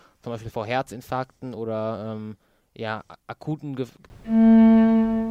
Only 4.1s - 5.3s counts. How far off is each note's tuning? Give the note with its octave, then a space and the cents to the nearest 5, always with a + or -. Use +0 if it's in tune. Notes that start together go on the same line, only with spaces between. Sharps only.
A3 +35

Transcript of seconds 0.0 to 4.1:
zum Beispiel vor Herzinfarkten oder ähm, ja akuten Ge